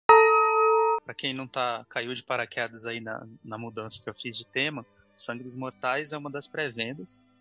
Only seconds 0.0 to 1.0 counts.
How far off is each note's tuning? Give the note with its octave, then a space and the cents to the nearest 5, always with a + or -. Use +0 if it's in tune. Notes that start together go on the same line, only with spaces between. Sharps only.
A4 +10 A#5 +10 D#6 +35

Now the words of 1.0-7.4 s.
Pra quem não tá caiu de paraquedas aí na, na mudança que eu fiz de tema, Sangue dos Mortais é uma das pré-vendas